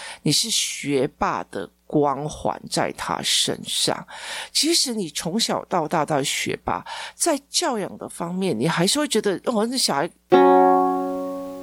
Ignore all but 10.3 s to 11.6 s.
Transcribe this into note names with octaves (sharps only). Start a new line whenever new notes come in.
F#3 C#4